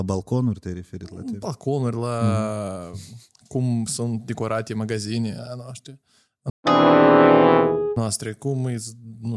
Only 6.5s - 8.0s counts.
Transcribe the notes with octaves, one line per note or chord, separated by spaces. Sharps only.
D#2 B2 E3 C4 D4 G#4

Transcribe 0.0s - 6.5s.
balconuri te-ai referit la tine? Balconuri, la mm. cum sunt decorate magazine a noastre, a